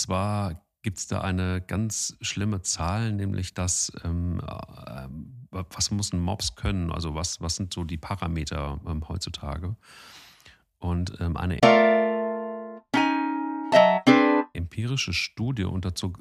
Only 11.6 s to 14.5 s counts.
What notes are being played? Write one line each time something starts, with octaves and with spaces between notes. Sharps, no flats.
A3 F4 A#4 D5 E5 F5
C#4 D#4 G#5
F#3 D#5 E5 A5
C4 D4 G#4 B4